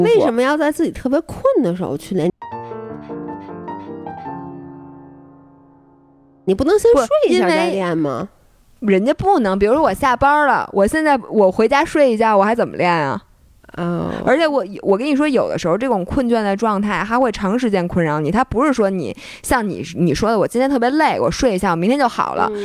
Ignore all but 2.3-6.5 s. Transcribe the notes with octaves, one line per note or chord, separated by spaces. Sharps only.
A#5
A#2 A5
A3
D2
D3 F3 A#3
G2 A5
F3 A3
G2 A#5
E3 G3 A#3
E2 G5
G5
C#3 F3 A5